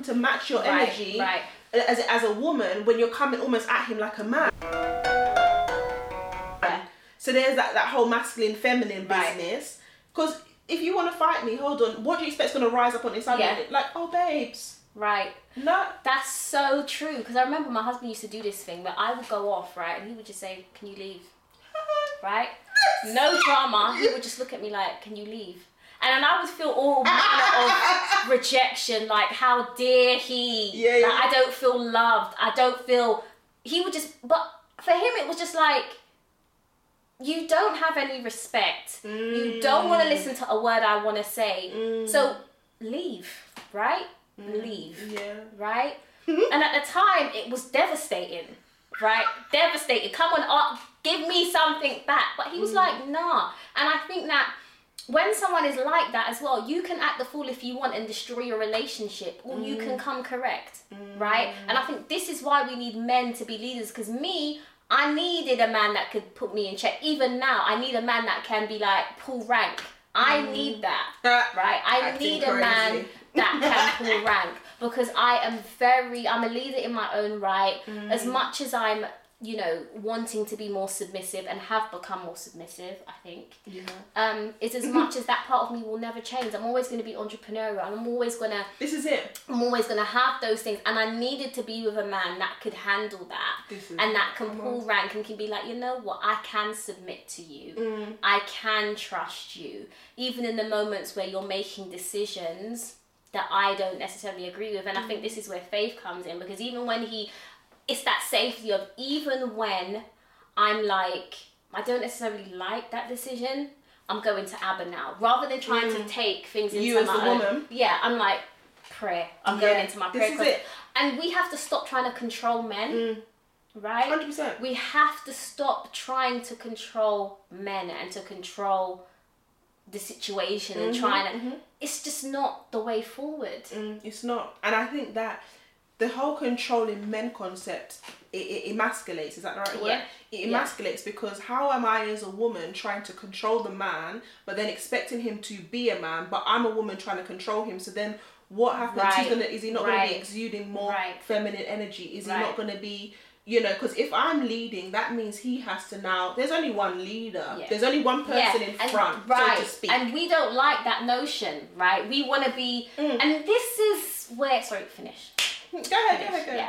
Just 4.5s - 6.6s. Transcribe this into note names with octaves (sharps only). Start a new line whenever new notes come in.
E3
F5
B3
B3 F#5
G#3
F5
G#3
F#3 B4
B2
F#3
F#3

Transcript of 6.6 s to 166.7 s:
Yeah. So there's that, that whole masculine feminine Right. business. Because if you want to fight me, hold on, what do you expect's gonna rise up on inside? Yeah. Like, oh babes. Right. No, That's so true. Because I remember my husband used to do this thing where I would go off, right, and he would just say, "Can you leave?" Right. No drama. He would just look at me like, "Can you leave?" And I would feel all manner of rejection, like, "How dare he?" Yeah, yeah. Like, I don't feel loved. I don't feel. He would just, but for him, it was just like. You don't have any respect. You mm. don't want to listen to a word I want to say. Mm. So leave, right? Mm. Leave Yeah. right? and at the time, it was devastating, right? Devastating. Come on, uh, give me something back. But he was like, nah. And I think that when someone is like that as well, you can act the fool if you want and destroy your relationship, or you can come correct, right? And I think this is why we need men to be leaders. Because me, I needed a man that could put me in check. Even now, I need a man that can be like pull rank. I need that, right? I Acting need a man that can pull rank because I am very I'm a leader in my own right as Mm. much as I'm you know wanting to be more submissive and have become more submissive I think. Yeah. um it's as much as that part of me will never change. I'm always going to be entrepreneurial. And I'm always going to This is it. I'm always going to have those things and I needed to be with a man that could handle that is- and that can pull rank and can be like you know what? I can submit to you. Mm. I can trust you. Even in the moments where you're making decisions that I don't necessarily agree with and I think this is where faith comes in because even when he it's that safety of even when I'm like I don't necessarily like that decision I'm going to Abba now rather than trying to take things into Mm. You as my the own woman. yeah I'm like prayer I'm going into my prayer. this is it. and we have to stop trying to control men right 100%. we have to stop trying to control men and to control the situation and trying to it's just not the way forward Mm, it's not. And I think that the whole controlling men concept it, it emasculates. Is that the right word? Yeah. It Yeah. emasculates because how am I as a woman trying to control the man, but then expecting him to be a man, but I'm a woman trying to control him. So then what happens? He's Right. gonna is he not gonna be exuding more Right. feminine energy? Is he not gonna be you know, because if I'm leading, that means he has to now. There's only one leader. Yeah. There's only one person in and- front, right so to speak. and we don't like that notion right we want to be Mm. and this is where sorry finish go ahead, go ahead, go Yeah.